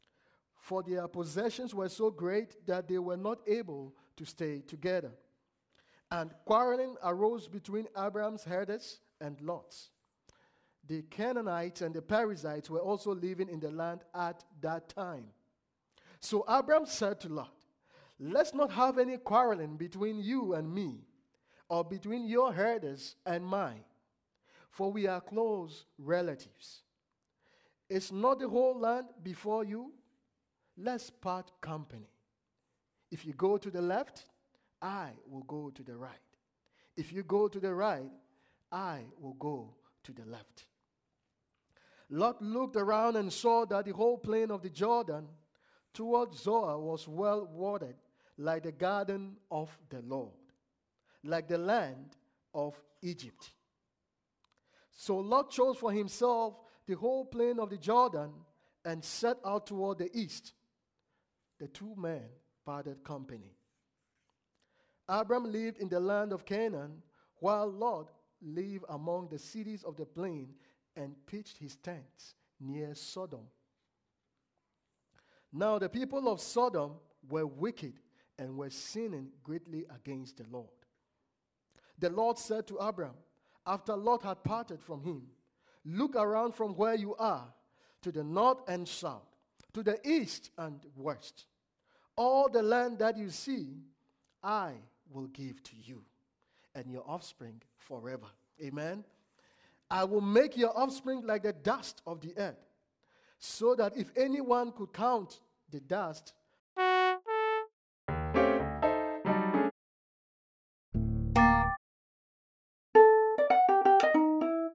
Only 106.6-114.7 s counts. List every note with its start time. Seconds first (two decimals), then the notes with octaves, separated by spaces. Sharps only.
106.78 F#4
107.28 A4
108.08 D#2
108.34 A3 C4 C#4 G4 C#5 F5
108.60 D2
108.82 D#4 A4 C5 E5
109.25 F#3 G3 D#4 A5
109.53 A3 C#4 D4 G#4
110.94 D1 A2
111.36 A#3 G5 D6 A6
112.95 A4
113.38 D5
113.50 F#5
113.69 G4
113.85 G4
114.03 D#5
114.14 D#4
114.41 E4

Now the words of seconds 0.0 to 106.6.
for their possessions were so great that they were not able to stay together. And quarreling arose between Abraham's herders and Lot's. The Canaanites and the Perizzites were also living in the land at that time. So Abraham said to Lot, Let's not have any quarreling between you and me, or between your herders and mine, for we are close relatives. Is not the whole land before you? let's part company. If you go to the left, I will go to the right. If you go to the right, I will go to the left. Lot looked around and saw that the whole plain of the Jordan toward Zoar was well watered, like the garden of the Lord, like the land of Egypt. So Lot chose for himself the whole plain of the Jordan and set out toward the east the two men parted company. Abram lived in the land of Canaan, while Lot lived among the cities of the plain and pitched his tents near Sodom. Now, the people of Sodom were wicked and were sinning greatly against the Lord. The Lord said to Abram, after Lot had parted from him, Look around from where you are to the north and south, to the east and west. All the land that you see, I will give to you and your offspring forever. Amen. I will make your offspring like the dust of the earth, so that if anyone could count the dust,